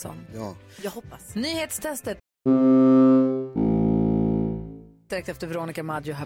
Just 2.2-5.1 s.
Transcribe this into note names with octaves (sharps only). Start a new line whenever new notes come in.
C3
A1